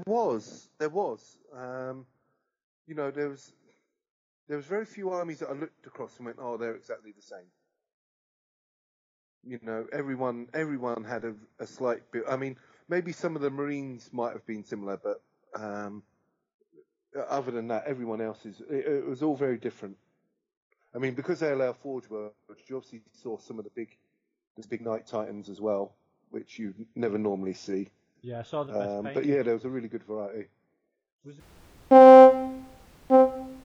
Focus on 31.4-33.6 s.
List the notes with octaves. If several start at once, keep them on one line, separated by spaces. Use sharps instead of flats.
C4
C4